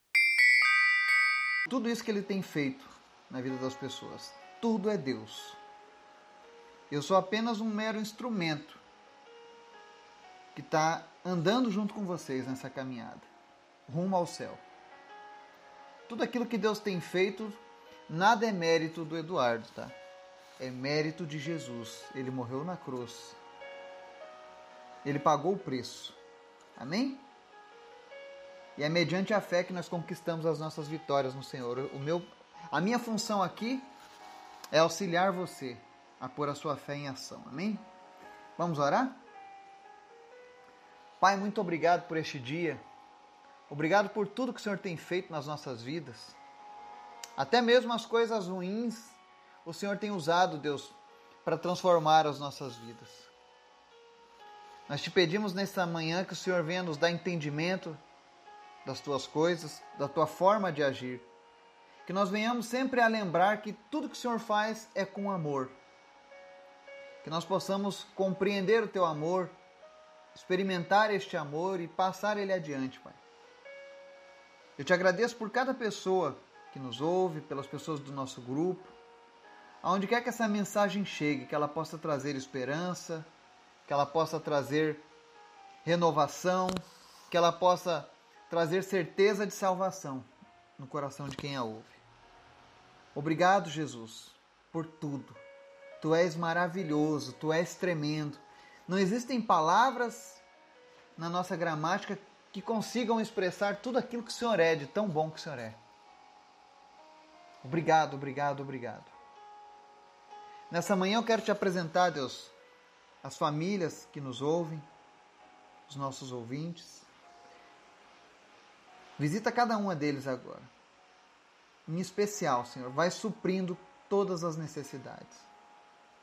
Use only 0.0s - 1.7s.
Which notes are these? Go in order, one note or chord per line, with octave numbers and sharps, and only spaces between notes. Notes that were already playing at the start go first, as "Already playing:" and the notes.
C7 D7
B6 C#7
D#6 G6 C7
B6 C#7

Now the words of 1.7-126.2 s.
tudo isso que Ele tem feito na vida das pessoas. Tudo é Deus. Eu sou apenas um mero instrumento que está andando junto com vocês nessa caminhada, rumo ao céu. Tudo aquilo que Deus tem feito, nada é mérito do Eduardo, tá? É mérito de Jesus. Ele morreu na cruz. Ele pagou o preço. Amém? E é mediante a fé que nós conquistamos as nossas vitórias no Senhor. O meu, a minha função aqui é auxiliar você a pôr a sua fé em ação. Amém? Vamos orar? Pai, muito obrigado por este dia. Obrigado por tudo que o Senhor tem feito nas nossas vidas. Até mesmo as coisas ruins, o Senhor tem usado, Deus, para transformar as nossas vidas. Nós te pedimos nesta manhã que o Senhor venha nos dar entendimento das tuas coisas, da tua forma de agir. Que nós venhamos sempre a lembrar que tudo que o Senhor faz é com amor. Que nós possamos compreender o teu amor, experimentar este amor e passar ele adiante, Pai. Eu te agradeço por cada pessoa que nos ouve, pelas pessoas do nosso grupo, aonde quer que essa mensagem chegue, que ela possa trazer esperança, que ela possa trazer renovação, que ela possa trazer certeza de salvação no coração de quem a ouve. Obrigado, Jesus, por tudo. Tu és maravilhoso, tu és tremendo. Não existem palavras na nossa gramática que consigam expressar tudo aquilo que o Senhor é, de tão bom que o Senhor é. Obrigado, obrigado, obrigado. Nessa manhã eu quero te apresentar, Deus, as famílias que nos ouvem, os nossos ouvintes. Visita cada uma deles agora. Em especial, Senhor, vai suprindo todas as necessidades.